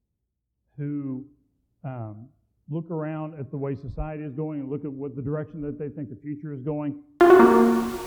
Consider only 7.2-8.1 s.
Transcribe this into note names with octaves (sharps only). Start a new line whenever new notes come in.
F4
F#4
A#3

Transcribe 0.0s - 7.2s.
who um, look around at the way society is going and look at what the direction that they think the future is going,